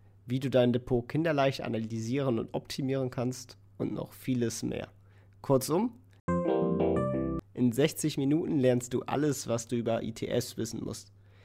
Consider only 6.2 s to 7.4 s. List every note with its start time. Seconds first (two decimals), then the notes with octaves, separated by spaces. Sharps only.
6.28 F2 C5
6.45 E3 G3 A#3
6.62 F2
6.80 E3 G3 A#3
6.96 C2 D5
7.13 C3 E3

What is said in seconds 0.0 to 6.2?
wie du dein Depot kinderleicht analysieren und optimieren kannst und noch vieles mehr. Kurzum,